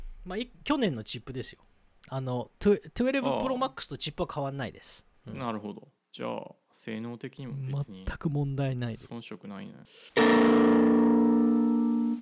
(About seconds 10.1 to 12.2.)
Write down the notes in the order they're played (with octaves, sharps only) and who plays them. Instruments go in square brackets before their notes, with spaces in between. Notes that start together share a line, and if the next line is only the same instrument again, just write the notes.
[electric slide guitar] A#3 D4 A4 A#4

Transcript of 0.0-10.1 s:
まあい去年のチップですよ。あの12 12ああ。Pro Max とチップは変わんないです、うん。なるほど。じゃあ性能的にも別に全く問題ない遜色ないね。